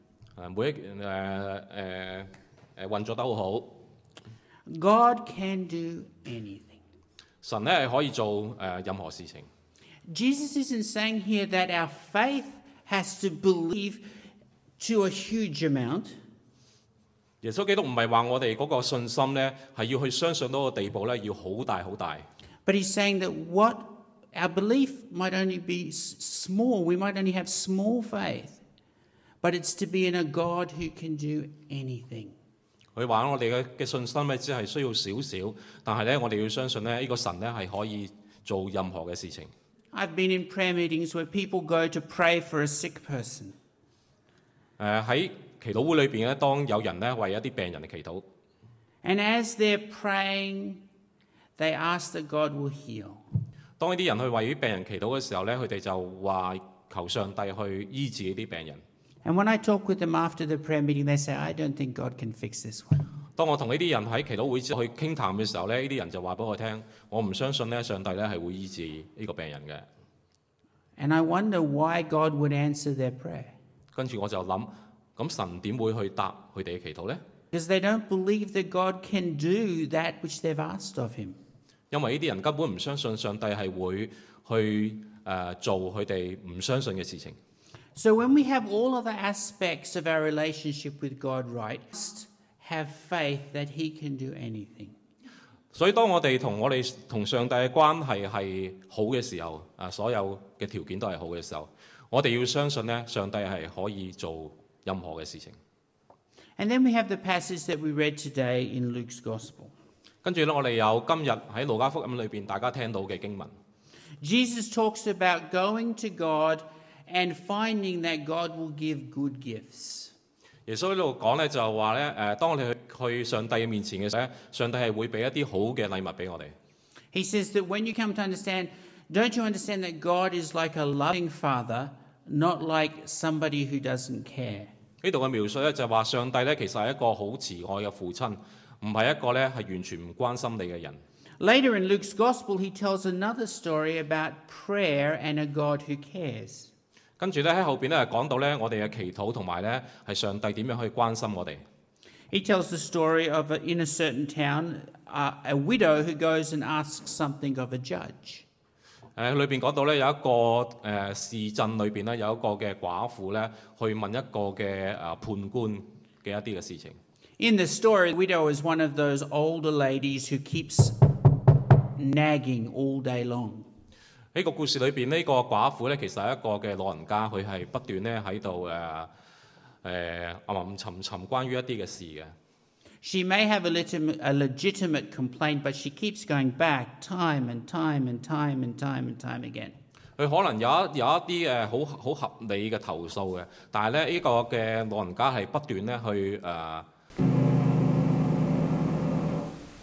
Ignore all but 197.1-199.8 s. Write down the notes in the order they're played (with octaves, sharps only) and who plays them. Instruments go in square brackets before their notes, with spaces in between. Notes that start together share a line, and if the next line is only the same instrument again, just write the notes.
[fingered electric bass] E1 C3 D#3 F#3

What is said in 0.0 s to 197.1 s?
誒每一誒誒誒運作得好好。God can do anything. 神咧係可以做誒、任何事情。Jesus isn't saying here that our faith has to believe to a huge amount. 耶稣基督唔系话我哋嗰个信心咧系要去相信到个地步咧，要好大好大。But he's saying that what our belief might only be s- small, we might only have small faith, but it's to be in a God who can do anything. 佢话我哋嘅嘅信心咧只系需要少少，但系咧我哋要相信咧呢个神咧系可以做任何嘅事情。I've been in prayer meetings where people go to pray for a sick person. 诶喺祈祷会里边咧，当有人咧为一啲病人嚟祈祷，And as they're praying, they ask that God will heal. 当呢啲人去为啲病人祈祷嘅时候咧，佢哋就话求上帝去医治呢啲病人。And when I talk with them after the prayer meeting, they say, I don't think God can fix this one. 當我同呢啲人喺祈禱會之後去傾談嘅時候咧，呢啲人就話俾我聽，我唔相信咧上帝咧係會醫治呢個病人嘅。And I wonder why God would answer their prayer. 跟住我就諗，咁神點會去答佢哋嘅祈禱呢？Because they don't believe that God can do that which they've asked of Him. 因為呢啲人根本唔相信上帝係會去誒、呃做佢哋唔相信嘅事情。So when we have all other aspects of our relationship with God right, have faith that He can do anything. 所以当我哋同我哋同上帝嘅关系系好嘅时候，啊所有嘅条件都系好嘅时候，我哋要相信咧，上帝系可以做任何嘅事情。And then we have the passage that we read today in Luke's Gospel. 跟住咧，我哋有今日喺路加福音里边大家听到嘅经文。Jesus talks about going to God and finding that God will give good gifts. 耶稣喺度讲咧，就系话咧，诶，当我哋去去上帝嘅面前嘅时候咧，上帝系会俾一啲好嘅礼物俾我哋。He says that when you come to understand, don't you understand that God is like a loving father, not like somebody who doesn't care? 呢度嘅描述咧就系话上帝咧其实系一个好慈爱嘅父亲，唔系一个咧系完全唔关心你嘅人。Later in Luke's Gospel, he tells another story about prayer and a God who cares. 跟住咧喺后边咧讲到咧我哋嘅祈祷同埋咧系上帝点样去关心我哋。He tells the story of a, in a certain town uh, a widow who goes and asks something of a judge. 诶里边讲到咧有一个诶、呃市镇里边咧有一个嘅寡妇咧去问一个嘅诶、呃判官嘅一啲嘅事情。In the story, the widow is one of those older ladies who keeps nagging all day long. 呢個故事裏邊呢個寡婦咧其實係一個嘅老人家，佢係不斷咧喺度誒誒吟吟沉沉關於一啲嘅事嘅。She may have a, legitimate, a legitimate complaint, but she keeps going back time and time and time and time and time again. 佢可能有一有一啲誒好好合理嘅投訴嘅，但係咧呢、個嘅老人家係不斷咧去誒、呃